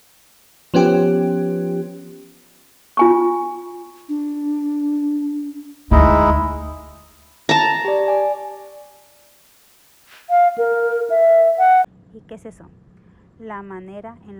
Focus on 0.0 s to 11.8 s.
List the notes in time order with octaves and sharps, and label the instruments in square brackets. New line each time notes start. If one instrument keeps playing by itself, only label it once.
[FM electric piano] F3 B3 C#4 G4
[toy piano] F4 G#5 C#6
[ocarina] D4
[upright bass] D2 [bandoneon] G#3 D#4 E4
[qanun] A5 A#5
[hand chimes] G4 D5
D5 G#5
[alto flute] F5
A#4
E5
F#5